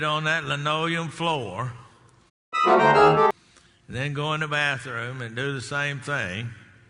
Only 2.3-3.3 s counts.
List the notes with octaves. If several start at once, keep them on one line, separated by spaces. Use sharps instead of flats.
B5 D#6 E6
G3 A3 A#3 C4 F4 F#4
D#2 D3 A3 C5 G5 A#5
D#2 D#3 A#3 G#4 E6 F6
G#3 G4 A4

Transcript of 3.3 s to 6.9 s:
and then go in the bathroom and do the same thing.